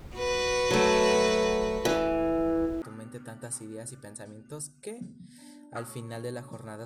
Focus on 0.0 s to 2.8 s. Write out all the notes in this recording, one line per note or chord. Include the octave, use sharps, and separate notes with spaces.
F#4 B4
F#3 A3
E3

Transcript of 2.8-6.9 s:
tu mente tantas ideas y pensamientos que al final de la jornada